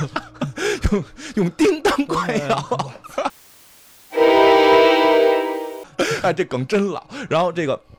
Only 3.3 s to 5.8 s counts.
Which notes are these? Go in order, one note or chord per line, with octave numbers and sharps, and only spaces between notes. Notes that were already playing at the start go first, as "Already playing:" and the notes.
D#4 E4 G4 A#4 B4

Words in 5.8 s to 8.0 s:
哎，这梗真老。然后这个。